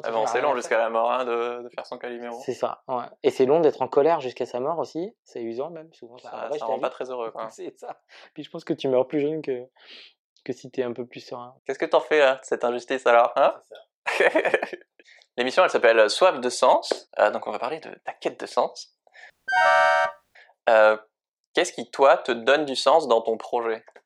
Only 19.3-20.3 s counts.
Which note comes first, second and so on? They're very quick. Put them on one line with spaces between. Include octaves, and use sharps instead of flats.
G6 F#5 A#5 E5 D5